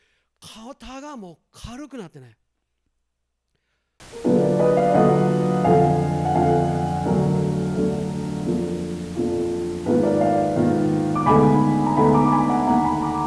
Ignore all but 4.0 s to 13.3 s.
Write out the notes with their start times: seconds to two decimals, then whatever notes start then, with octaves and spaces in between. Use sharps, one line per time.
4.12 A#4
4.24 D3 F#3 A#3 D4 F4 G#4 B4
4.41 A#4 D5
4.59 B4 D#5
4.76 D5 F5
4.94 D3 F#3 A#3 D4 F4 D#5 F#5
5.64 F2 D3 F3 F5 G#5
6.25 F#5
6.35 F2 D3 F3 F5 G#5
7.05 D2 D3 F#3 D4 A#4
7.75 D2 D3 F#3 D4
8.46 F2 F3 A#3 D4 F4 A#4
9.16 F2 F3 A#3 D4 F4
9.86 G#2 D#3 A#3 F4 G#4 B4
10.03 A#4 D5
10.21 D5 F5
10.56 G#2 D#3 A#3 F4
11.15 D6
11.26 D2 D3 G#3 B3 D#4 G#5 B5
11.86 A#5
11.97 D2 D3 G#3 B3 D#4 G#5 B5
12.14 A#5 D6
12.32 G#5 B5
12.49 F#5 A#5
12.67 D#2 D#3 A#3 F#5 A#5
12.84 G#5 B5
13.02 A#5 D6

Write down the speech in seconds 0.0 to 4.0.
肩がもう軽くなってね